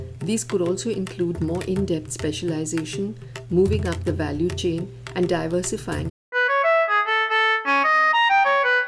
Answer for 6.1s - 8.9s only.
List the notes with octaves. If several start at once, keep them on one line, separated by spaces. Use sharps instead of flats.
B4
C#5
E5
G#4
A4
A4
C#4
D#5
A#5
G5
C#5
B4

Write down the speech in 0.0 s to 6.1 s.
These could also include more in depth specialization, moving up the value chain, and diversifying